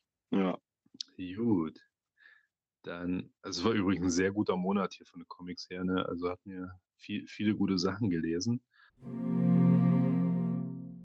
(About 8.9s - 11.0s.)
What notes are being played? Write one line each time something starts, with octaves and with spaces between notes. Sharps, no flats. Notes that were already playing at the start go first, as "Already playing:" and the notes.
C3 F3 A#3